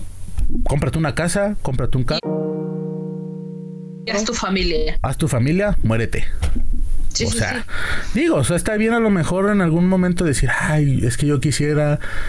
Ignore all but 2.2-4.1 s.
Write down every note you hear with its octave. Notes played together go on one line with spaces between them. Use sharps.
D#3 F#3 A#4